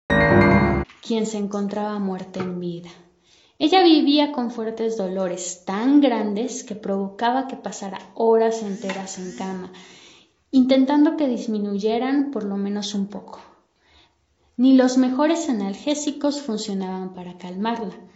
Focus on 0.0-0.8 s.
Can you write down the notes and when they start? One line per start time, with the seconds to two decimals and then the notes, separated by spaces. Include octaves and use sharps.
0.10 G#1 A#6
0.20 C7
0.30 G2 F3
0.41 C7
0.51 C#2 C7